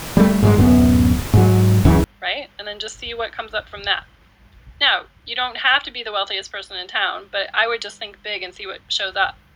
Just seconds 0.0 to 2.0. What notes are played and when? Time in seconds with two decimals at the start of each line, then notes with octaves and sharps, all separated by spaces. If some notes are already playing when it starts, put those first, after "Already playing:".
0.17 G3 A3
0.43 G#2 F#3 G#3
0.57 D1 F#2 A3 B3
1.34 G#2 F#3
1.85 C#2 F#2 C#3 E3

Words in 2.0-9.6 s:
Right? And then just see what comes up from that. Now, you don't have to be the wealthiest person in town, but I would just think big and see what shows up.